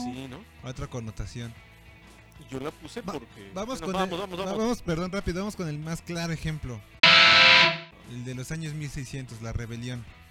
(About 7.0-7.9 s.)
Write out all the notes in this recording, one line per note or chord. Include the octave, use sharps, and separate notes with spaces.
F3 E4